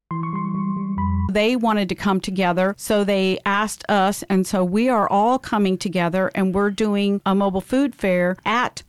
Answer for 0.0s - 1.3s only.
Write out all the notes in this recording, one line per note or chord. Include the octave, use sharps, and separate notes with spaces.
E3 C6
C#6
G3 C6
G3
G3
F2 B5